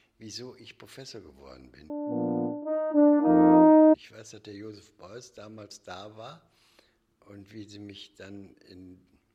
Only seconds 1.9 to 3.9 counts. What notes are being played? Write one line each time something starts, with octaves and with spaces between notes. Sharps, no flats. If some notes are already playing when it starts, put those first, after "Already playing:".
Already playing: D4
A#2 F3 B3
D#4
D4
F2 F3 A#3 D#4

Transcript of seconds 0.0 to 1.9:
wieso ich Professor geworden bin.